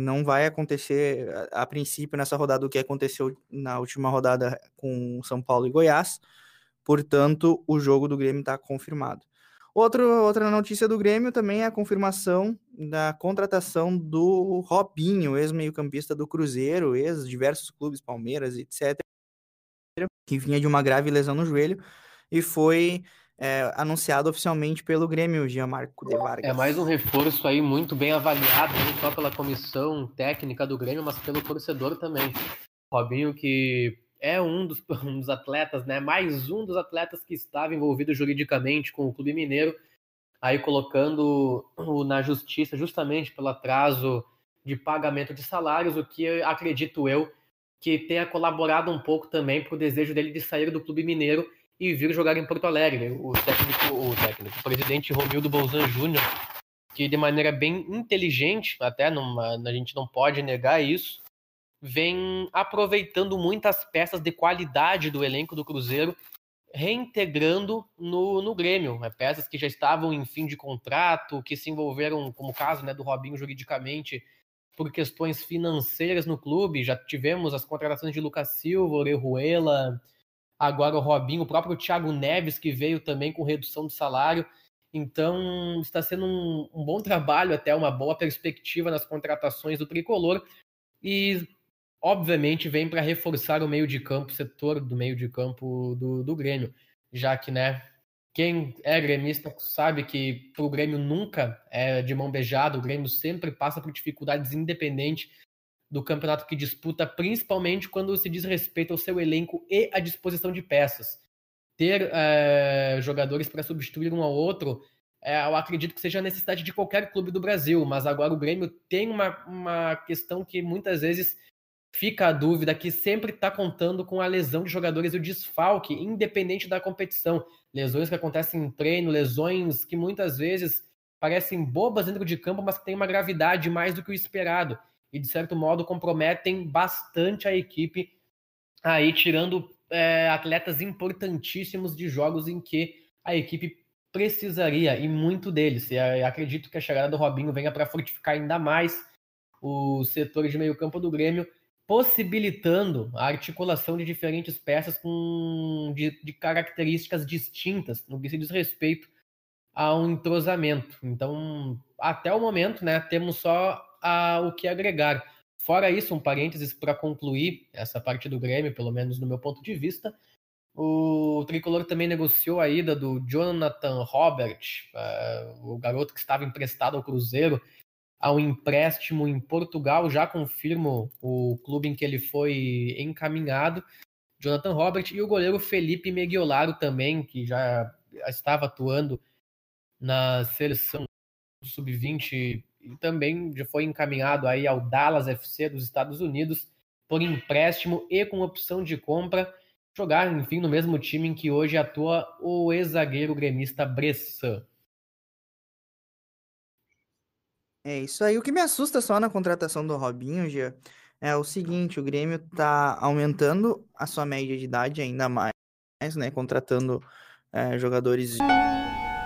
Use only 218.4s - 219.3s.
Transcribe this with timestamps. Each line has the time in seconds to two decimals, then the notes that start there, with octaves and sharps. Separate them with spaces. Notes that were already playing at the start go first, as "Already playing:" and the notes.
Already playing: C#4 G#5 A5
218.49 F#5